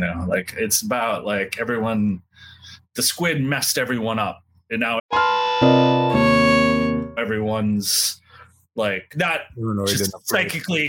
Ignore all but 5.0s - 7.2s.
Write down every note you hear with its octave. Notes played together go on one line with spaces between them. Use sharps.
B4 A5 C6 F6
C3 C4 F4 A#4 D5 D#5
D#2 C#5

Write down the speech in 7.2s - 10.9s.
everyone's like not just psychically